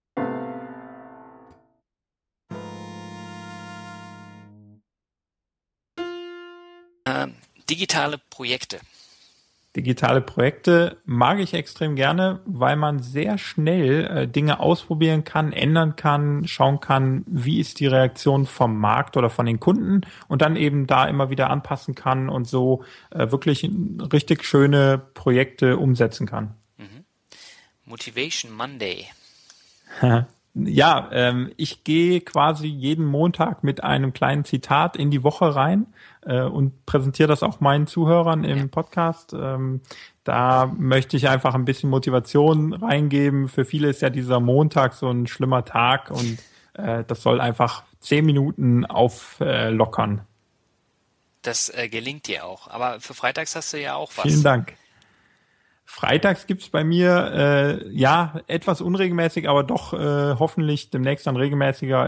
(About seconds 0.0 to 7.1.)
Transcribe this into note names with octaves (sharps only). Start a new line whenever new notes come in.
A1 C3 A3 B3 F5
G#2 F3 A3 F4 A#4 B4
F4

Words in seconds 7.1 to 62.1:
Äh, digitale Projekte. Digitale Projekte mag ich extrem gerne, weil man sehr schnell äh, Dinge ausprobieren kann, ändern kann, schauen kann, wie ist die Reaktion vom Markt oder von den Kunden und dann eben da immer wieder anpassen kann und so äh, wirklich richtig schöne Projekte umsetzen kann. Mhm. Motivation Monday. Ja, ähm, ich gehe quasi jeden Montag mit einem kleinen Zitat in die Woche rein äh, und präsentiere das auch meinen Zuhörern im Podcast. Ähm, da möchte ich einfach ein bisschen Motivation reingeben. Für viele ist ja dieser Montag so ein schlimmer Tag und äh, das soll einfach zehn Minuten auflockern. Das äh, gelingt dir auch. Aber für Freitags hast du ja auch was. Vielen Dank. Freitags gibt's bei mir äh, ja etwas unregelmäßig, aber doch äh, hoffentlich demnächst dann regelmäßiger